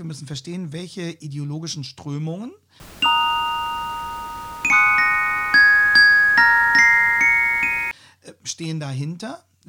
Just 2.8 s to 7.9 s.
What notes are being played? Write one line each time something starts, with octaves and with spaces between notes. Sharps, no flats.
A#5 D#6 F#6 F7
D#7
G#5 C6 D#6 F#6 C#7
A#6
G#6
G#6
A#5 F6 A#6
A#6
C7
C#7
D#7